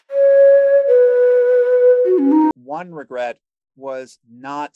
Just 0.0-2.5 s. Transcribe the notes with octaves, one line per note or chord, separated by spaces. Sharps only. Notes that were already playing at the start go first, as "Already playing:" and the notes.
C#5
B4
F#4
C#4
D#4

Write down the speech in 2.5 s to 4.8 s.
one regret was not